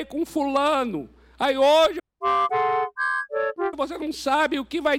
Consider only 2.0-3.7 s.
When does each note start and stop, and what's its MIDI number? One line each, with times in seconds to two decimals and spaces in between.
2.22 2.45 67
2.22 2.45 77
2.22 2.45 84
2.22 2.45 86
2.50 2.84 68
2.50 2.84 69
2.50 2.84 78
2.50 2.84 84
2.97 3.18 84
2.97 3.18 86
2.97 3.18 91
2.97 3.18 92
3.31 3.49 69
3.31 3.49 73
3.31 3.49 74
3.58 3.66 65
3.58 3.66 67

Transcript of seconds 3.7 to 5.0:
você não sabe o que vai